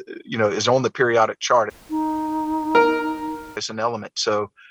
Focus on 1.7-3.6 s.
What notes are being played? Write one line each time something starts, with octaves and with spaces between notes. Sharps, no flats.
D#4
A#4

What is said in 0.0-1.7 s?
you know is on the periodic chart.